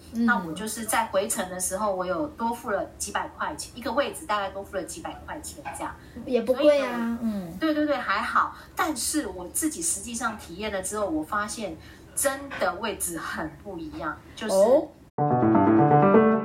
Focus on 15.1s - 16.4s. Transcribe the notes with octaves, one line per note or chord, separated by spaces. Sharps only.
D3
B2
A2
G2
A2
D3
D3
G3
A3